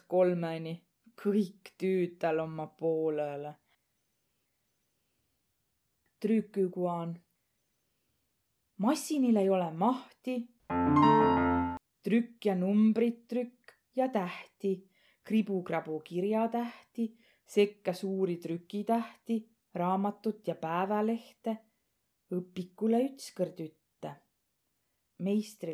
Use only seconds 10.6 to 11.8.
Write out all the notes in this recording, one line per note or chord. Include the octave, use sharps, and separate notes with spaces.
F2
D3
C6
A3 A#5
F2
F2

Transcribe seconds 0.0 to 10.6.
kolmeni, kõik tüütäl oma poolele. trüküguan massinil ei ole mahti,